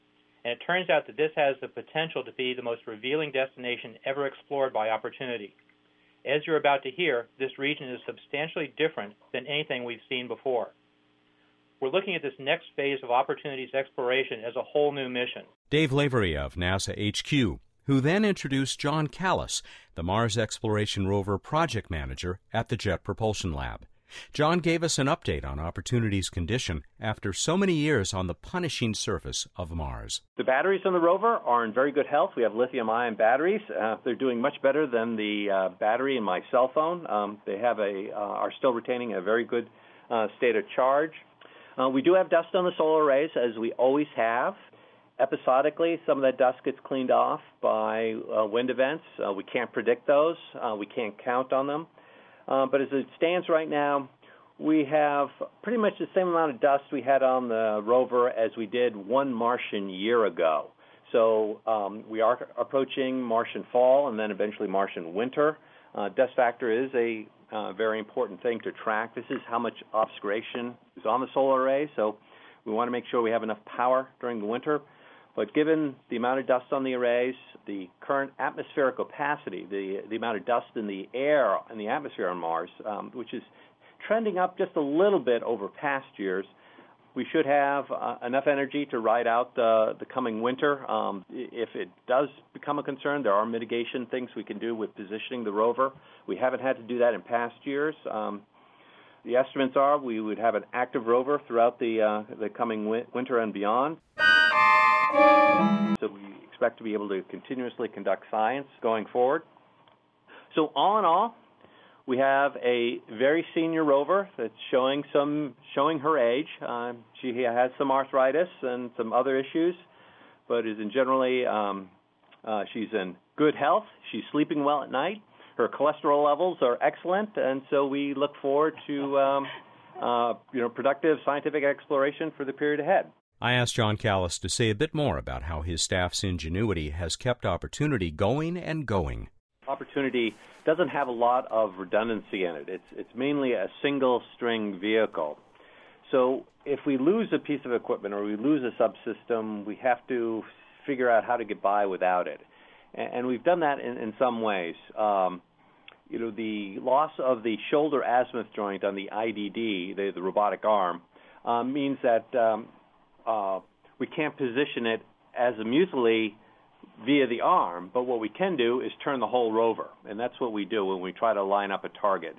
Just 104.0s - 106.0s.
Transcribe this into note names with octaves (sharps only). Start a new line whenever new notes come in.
D#5 A#5 F#6 G6
D#5 A5 C6 D6
D4 D#4 C#5 D5 G#5 D6
E3 G3 G#3 E4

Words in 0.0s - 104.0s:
And it turns out that this has the potential to be the most revealing destination ever explored by Opportunity. As you're about to hear, this region is substantially different than anything we've seen before. We're looking at this next phase of opportunities exploration as a whole new mission. Dave Lavery of NASA HQ, who then introduced John Callas, the Mars Exploration Rover project manager at the Jet Propulsion Lab. John gave us an update on Opportunity's condition after so many years on the punishing surface of Mars. The batteries on the rover are in very good health. We have lithium ion batteries. Uh, they're doing much better than the uh, battery in my cell phone. Um, they have a uh, are still retaining a very good uh, state of charge. Uh, we do have dust on the solar arrays, as we always have. Episodically, some of that dust gets cleaned off by uh, wind events. Uh, we can't predict those. Uh, we can't count on them. Uh, but as it stands right now, we have pretty much the same amount of dust we had on the rover as we did one Martian year ago. So um, we are approaching Martian fall and then eventually Martian winter. Uh, dust factor is a uh, very important thing to track. This is how much obscuration is on the solar array, so we want to make sure we have enough power during the winter. But given the amount of dust on the arrays, the current atmospheric opacity, the the amount of dust in the air and the atmosphere on Mars, um, which is trending up just a little bit over past years, we should have uh, enough energy to ride out the, the coming winter. Um, if it does become a concern, there are mitigation things we can do with positioning the rover. We haven't had to do that in past years. Um, the estimates are we would have an active rover throughout the uh, the coming wi- winter and beyond.